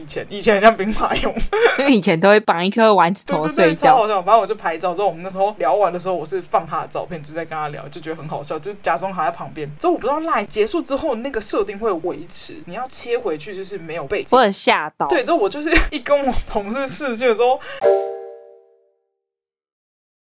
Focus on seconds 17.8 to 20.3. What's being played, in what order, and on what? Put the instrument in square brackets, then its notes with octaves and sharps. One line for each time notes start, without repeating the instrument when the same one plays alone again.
[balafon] G4 A#4 D5 E5 G5